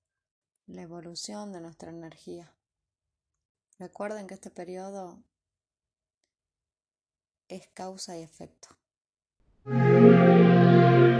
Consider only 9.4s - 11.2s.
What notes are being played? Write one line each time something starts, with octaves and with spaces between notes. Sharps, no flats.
C3 F3 A#3 G#4
G4
F4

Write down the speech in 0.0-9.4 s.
la evolución de nuestra energía. Recuerden que este periodo es causa y efecto